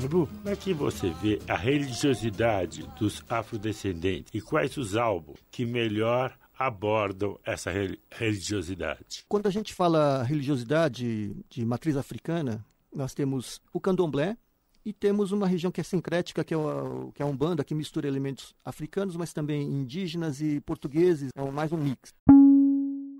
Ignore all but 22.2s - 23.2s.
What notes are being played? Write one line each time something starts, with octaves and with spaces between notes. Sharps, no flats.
C#4